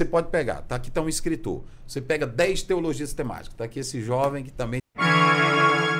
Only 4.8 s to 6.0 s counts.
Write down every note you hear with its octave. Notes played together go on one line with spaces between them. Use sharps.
D3 E3 C#6 F6 G#6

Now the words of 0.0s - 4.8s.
pode pegar, tá aqui está um escritor, você pega 10 teologias sistemáticas, está aqui esse jovem que também